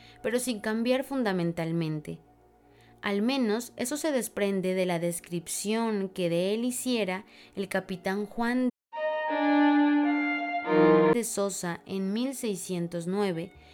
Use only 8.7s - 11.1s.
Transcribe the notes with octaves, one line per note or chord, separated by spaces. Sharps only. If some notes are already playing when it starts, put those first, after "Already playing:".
D#5 A#5
D4 G#5
F5
E3 F#3 D#4 F4 A#4